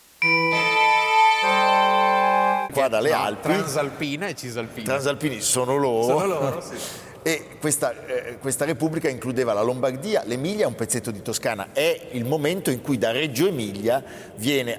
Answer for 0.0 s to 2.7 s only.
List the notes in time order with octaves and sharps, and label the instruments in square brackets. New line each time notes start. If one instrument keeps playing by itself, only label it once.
[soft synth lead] E3 [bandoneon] B5 [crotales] D7
[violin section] A4 [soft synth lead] D#5
[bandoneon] G3 C5
[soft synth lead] G#5